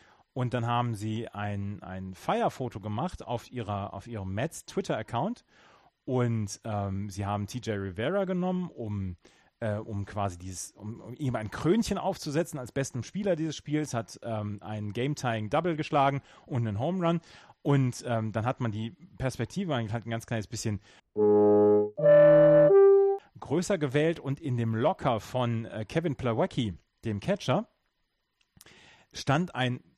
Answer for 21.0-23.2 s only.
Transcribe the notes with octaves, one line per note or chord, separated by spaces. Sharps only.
G#2 G#4
D#3 D5
G4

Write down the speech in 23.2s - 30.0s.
größer gewählt und in dem Locker von äh, Kevin Plawecki, dem Catcher, stand ein